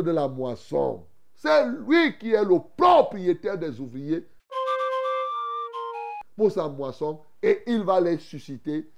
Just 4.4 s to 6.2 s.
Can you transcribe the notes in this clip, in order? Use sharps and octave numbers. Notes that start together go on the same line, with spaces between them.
C5 C6
D6
D6
C6
D6
A#4
A#4 C6
G#5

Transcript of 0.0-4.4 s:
de la moisson. C'est lui qui est le propriétaire des ouvriers